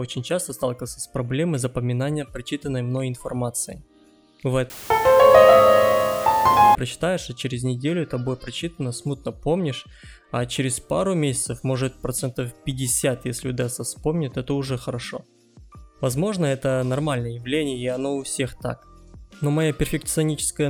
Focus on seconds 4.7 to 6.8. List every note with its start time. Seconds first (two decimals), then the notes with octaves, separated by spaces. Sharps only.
4.90 A4
5.05 C5
5.20 C#5
5.34 D#5
5.49 E5
6.26 A5
6.45 C6
6.57 G#5